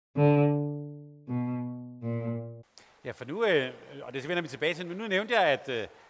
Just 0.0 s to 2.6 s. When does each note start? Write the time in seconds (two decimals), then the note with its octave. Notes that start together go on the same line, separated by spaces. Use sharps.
0.16 D3
1.29 B2
2.03 A#2